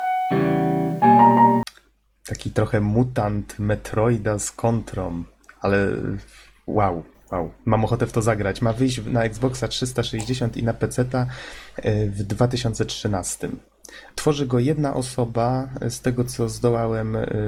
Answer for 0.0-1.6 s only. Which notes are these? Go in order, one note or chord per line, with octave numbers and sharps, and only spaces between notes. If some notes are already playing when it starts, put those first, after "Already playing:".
Already playing: F#5
E2 C#3 E3 G3
B1 A#2 G3 G#5
A#5
A#5